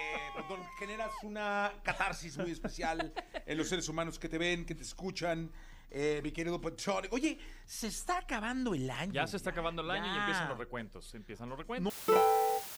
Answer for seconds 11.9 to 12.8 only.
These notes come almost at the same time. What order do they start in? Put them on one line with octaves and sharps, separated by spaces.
A4 B4 G5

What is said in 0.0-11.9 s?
perdón, generas una catarsis muy especial en los seres humanos que te ven, que te escuchan. Eh, mi querido Pontón. Oye, se está acabando el año. Ya se está acabando el año y empiezan los recuentos. Empiezan los recuentos.